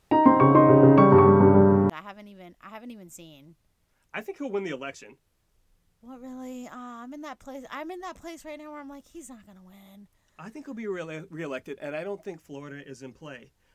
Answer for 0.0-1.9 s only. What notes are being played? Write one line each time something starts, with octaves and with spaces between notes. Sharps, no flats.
D#4 A#5
C4 C6
C#3 C#6
D#4 C6
C#3
C#3
G3 C#6
G2
C#6
G3
G2
G3